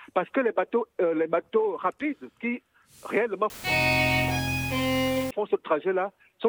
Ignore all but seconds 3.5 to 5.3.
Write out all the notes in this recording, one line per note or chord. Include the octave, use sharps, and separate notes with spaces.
F1 F2 D#4 F#4
G#5
C4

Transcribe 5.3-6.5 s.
font ce trajet-là sont